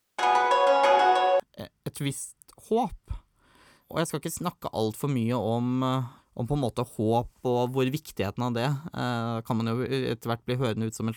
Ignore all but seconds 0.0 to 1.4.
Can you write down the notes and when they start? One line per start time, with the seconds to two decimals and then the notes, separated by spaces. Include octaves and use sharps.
0.18 B2 B3 G#4
0.35 B4
0.51 C#5
0.67 C#4
0.83 B2 B3 G#4
0.99 F#4
1.15 C#5